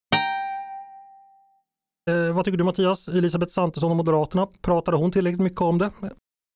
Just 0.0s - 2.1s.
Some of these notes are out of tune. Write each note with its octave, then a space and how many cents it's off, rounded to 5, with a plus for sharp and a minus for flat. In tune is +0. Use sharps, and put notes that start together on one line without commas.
G5 +0 A#5 +0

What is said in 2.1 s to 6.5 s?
Eh, vad tycker du Mattias? Elisabeth Santesson och Moderaterna, pratade hon tillräckligt mycket om det?